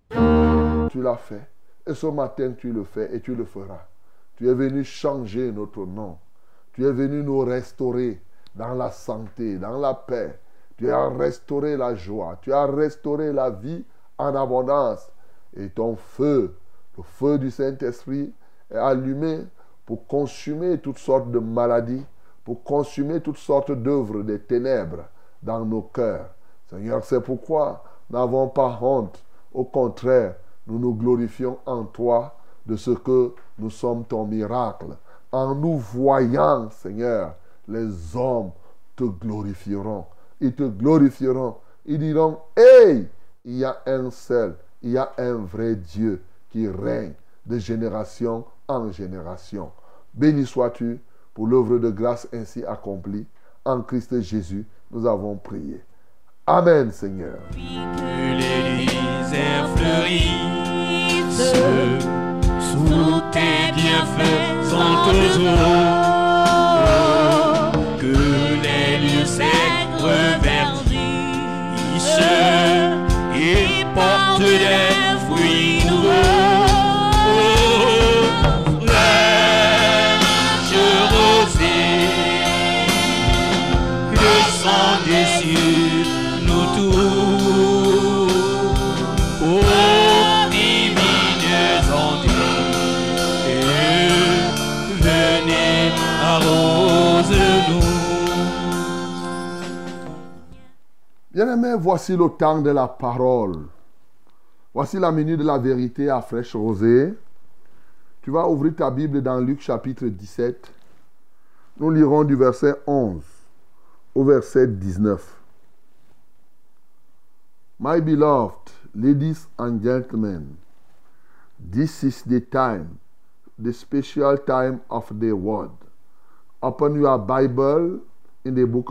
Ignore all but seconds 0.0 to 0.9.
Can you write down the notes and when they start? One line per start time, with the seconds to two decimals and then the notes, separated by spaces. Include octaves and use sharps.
0.12 D#2 A#3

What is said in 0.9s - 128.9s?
tu l'as fait. Et ce matin, tu le fais et tu le feras. Tu es venu changer notre nom. Tu es venu nous restaurer dans la santé, dans la paix. Tu as restauré la joie. Tu as restauré la vie en abondance. Et ton feu, le feu du Saint-Esprit, est allumé pour consumer toutes sortes de maladies, pour consumer toutes sortes d'œuvres des ténèbres dans nos cœurs. Seigneur, c'est pourquoi n'avons pas honte. Au contraire, nous nous glorifions en toi de ce que nous sommes ton miracle. En nous voyant, Seigneur, les hommes te glorifieront. Ils te glorifieront. Ils diront, hey, il y a un seul, il y a un vrai Dieu qui règne de génération en génération. Béni sois-tu pour l'œuvre de grâce ainsi accomplie. En Christ Jésus, nous avons prié. Amen, Seigneur. Tes bienfaisantes eaux. Que les lieux secs reverdissent et portent des Bien-aimé, voici le temps de la parole. Voici la minute de la vérité à fraîche rosée. Tu vas ouvrir ta Bible dans Luc chapitre 17. Nous lirons du verset 11 au verset 19. My beloved ladies and gentlemen, this is the time, the special time of the word. Open your Bible in the book